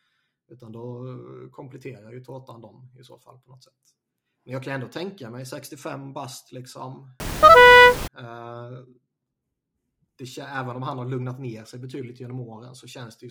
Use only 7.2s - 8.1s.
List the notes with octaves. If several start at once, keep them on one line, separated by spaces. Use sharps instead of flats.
D#5
E5
B4